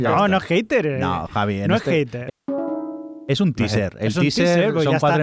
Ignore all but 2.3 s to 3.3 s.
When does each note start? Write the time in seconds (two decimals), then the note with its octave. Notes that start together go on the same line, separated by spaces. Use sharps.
2.48 C#4
2.58 E4
2.68 D#4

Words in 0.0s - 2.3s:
No, no es hater. eh. No, Javi, en no este- es hater.